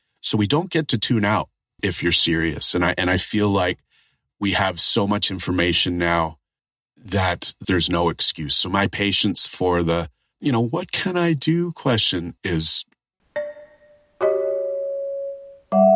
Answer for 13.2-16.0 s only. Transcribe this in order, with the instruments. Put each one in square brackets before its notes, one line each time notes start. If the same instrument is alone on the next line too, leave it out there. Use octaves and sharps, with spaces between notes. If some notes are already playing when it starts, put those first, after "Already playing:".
[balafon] D5
[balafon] F#4 G4 D#5 [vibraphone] C#5
[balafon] G3 [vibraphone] E5 F#5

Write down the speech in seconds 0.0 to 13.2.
so we don't get to tune out if you're serious. And I and I feel like we have so much information now that there's no excuse. So my patience for the you know what can I do question is